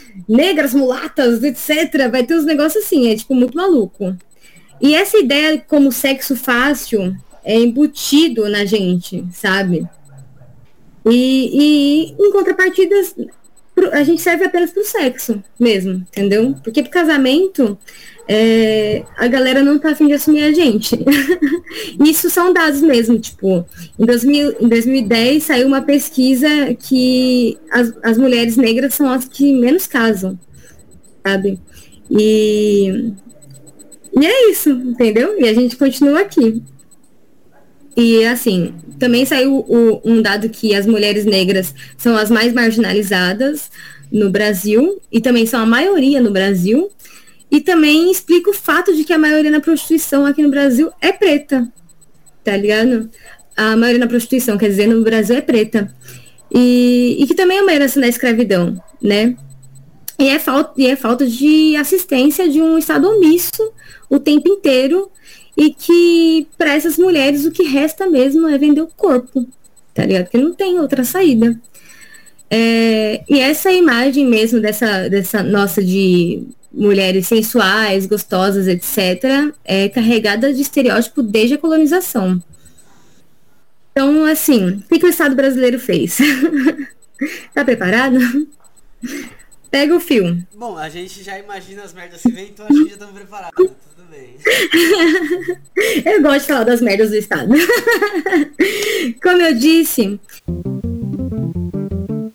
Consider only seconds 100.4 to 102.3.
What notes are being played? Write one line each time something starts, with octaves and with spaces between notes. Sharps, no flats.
E2 F3
C3 G3
F2 A#3
C3 G3
D4
F2 C4
A3
C3
E3
F2 F3
D3 G3
F2 G3
D3 A3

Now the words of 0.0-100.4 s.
negras, mulatas, etc. Vai ter uns negócios assim, é tipo muito maluco. E essa ideia como sexo fácil é embutido na gente, sabe? E, e em contrapartidas, a gente serve apenas pro sexo mesmo, entendeu? Porque pro casamento, é, a galera não tá afim de assumir a gente. Isso são dados mesmo, tipo, em, 2000, em 2010 saiu uma pesquisa que as, as mulheres negras são as que menos casam, sabe? E, e é isso, entendeu? E a gente continua aqui. E assim, também saiu o, um dado que as mulheres negras são as mais marginalizadas no Brasil e também são a maioria no Brasil. E também explica o fato de que a maioria na prostituição aqui no Brasil é preta. Tá ligado? A maioria na prostituição, quer dizer, no Brasil é preta. E, e que também é uma herança da escravidão, né? E é, falta, e é falta de assistência de um Estado omisso o tempo inteiro e que para essas mulheres o que resta mesmo é vender o corpo, tá ligado? Porque não tem outra saída. É, e essa imagem mesmo dessa, dessa nossa de mulheres sensuais, gostosas, etc., é carregada de estereótipo desde a colonização. Então, assim, o que, que o Estado brasileiro fez? tá preparado? Pega o fio. Bom, a gente já imagina as merdas que vem, então acho que já estamos preparados. Eu gosto de falar das merdas do Estado. Como eu disse,